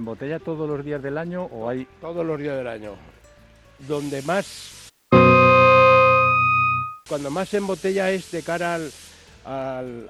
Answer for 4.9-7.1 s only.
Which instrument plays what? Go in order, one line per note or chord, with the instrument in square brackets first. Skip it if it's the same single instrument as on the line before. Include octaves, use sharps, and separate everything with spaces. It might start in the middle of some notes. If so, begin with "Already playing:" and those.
[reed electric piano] F#2 B2 [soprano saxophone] C5 [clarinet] D#6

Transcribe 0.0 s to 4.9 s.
embotella todos los días del año o hay todos los días del año. Donde más,